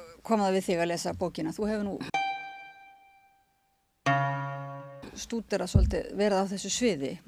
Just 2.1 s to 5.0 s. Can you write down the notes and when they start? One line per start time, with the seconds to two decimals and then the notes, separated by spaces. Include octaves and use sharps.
2.14 G5
4.06 C#3